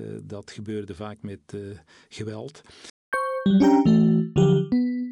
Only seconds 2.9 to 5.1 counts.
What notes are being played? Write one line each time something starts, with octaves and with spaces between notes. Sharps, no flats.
C5 C#6 G6
F#3 G3
C#4 D4 G4 G5 A#5
E3 A3 F#4
D3 F3 F#3 G4
B3